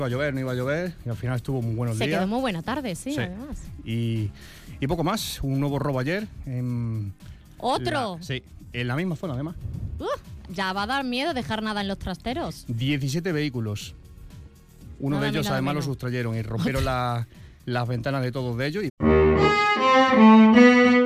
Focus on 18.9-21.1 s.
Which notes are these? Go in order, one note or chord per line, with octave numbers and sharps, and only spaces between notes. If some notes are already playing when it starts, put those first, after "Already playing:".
D#2
G#4
C4
A3
B3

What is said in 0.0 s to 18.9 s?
iba a llover, no iba a llover? Y al final estuvo muy buenos se días. Se quedó muy buena tarde, sí, además. Y, y, poco más, un nuevo robo ayer. En ¿Otro? sí, en la misma zona además. Uh, ya va a dar miedo dejar nada en los trasteros. 17 vehículos. Uno de ellos además lo sustrayeron y rompieron las ventanas de todos de ellos y